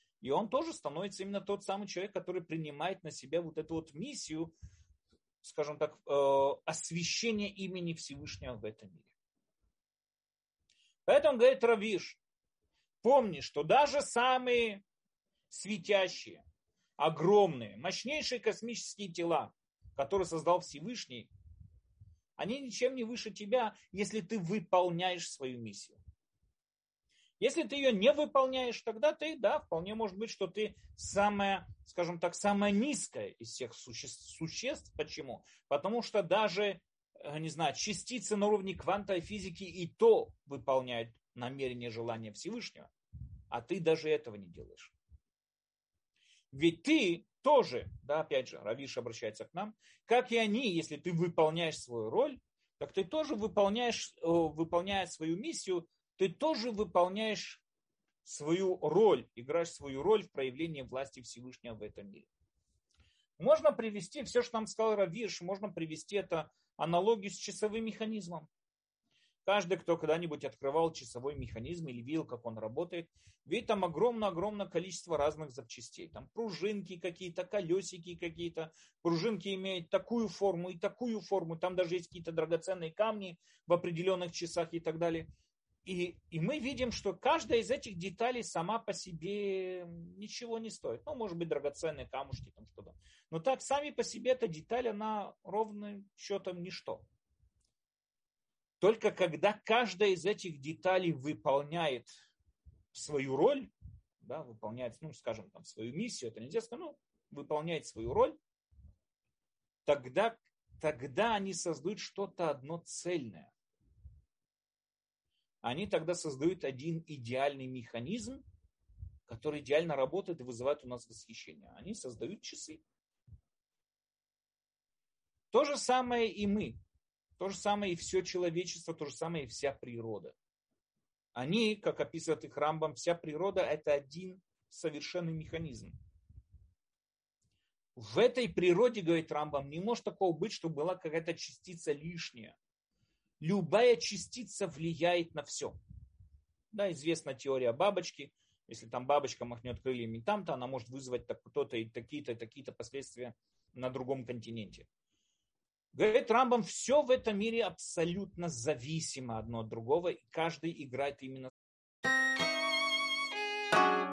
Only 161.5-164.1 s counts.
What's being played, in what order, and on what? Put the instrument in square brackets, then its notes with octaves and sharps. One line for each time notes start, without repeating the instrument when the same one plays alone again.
[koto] C4 [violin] A#6
[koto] D#4 E5 A#5 [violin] C#6
[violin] G#4
[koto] F#3 C#4 D4 [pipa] G#3 F#4